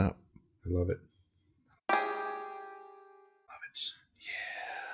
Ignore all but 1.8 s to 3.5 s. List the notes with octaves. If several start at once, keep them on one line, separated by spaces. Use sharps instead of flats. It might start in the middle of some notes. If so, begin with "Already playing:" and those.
G4 G#4